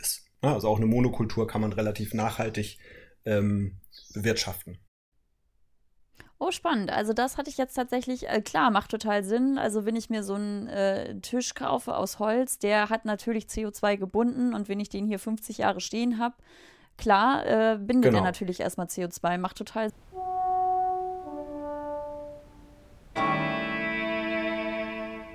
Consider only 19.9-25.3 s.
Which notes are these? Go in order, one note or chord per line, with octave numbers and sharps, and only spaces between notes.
F#4
D4
D#3 G3 A3 C#4 E4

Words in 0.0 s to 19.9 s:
ist. Ja, also auch eine Monokultur kann man relativ nachhaltig ähm, bewirtschaften. Oh, spannend. Also das hatte ich jetzt tatsächlich, äh, klar, macht total Sinn. Also wenn ich mir so einen äh, Tisch kaufe aus Holz, der hat natürlich CO2 gebunden und wenn ich den hier 50 Jahre stehen habe, klar, äh, bindet genau. er natürlich erstmal CO2, macht total